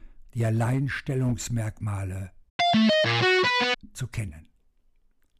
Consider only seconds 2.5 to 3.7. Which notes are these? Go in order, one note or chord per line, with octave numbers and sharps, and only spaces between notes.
F5
A3
D#5
A#2
F#4
B4
B3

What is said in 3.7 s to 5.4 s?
zu kennen.